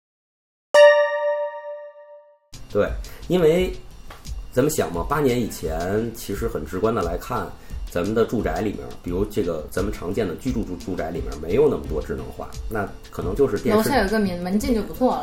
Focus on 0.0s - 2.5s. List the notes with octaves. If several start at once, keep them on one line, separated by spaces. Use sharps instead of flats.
D5 A#5 A#6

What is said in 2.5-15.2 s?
对，因为咱们想嘛，八年以前，其实很直观的来看，咱们的住宅里面，比如这个咱们常见的居住住住宅里面，没有那么多智能化，那可能就是电视楼下有个门门禁就不错了。